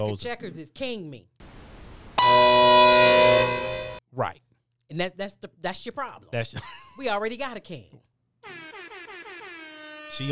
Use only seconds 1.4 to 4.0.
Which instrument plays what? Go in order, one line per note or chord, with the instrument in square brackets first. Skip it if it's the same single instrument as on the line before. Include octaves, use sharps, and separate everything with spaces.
[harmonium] B2 [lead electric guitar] C5 B5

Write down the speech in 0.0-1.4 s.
goes. Checkers is king me.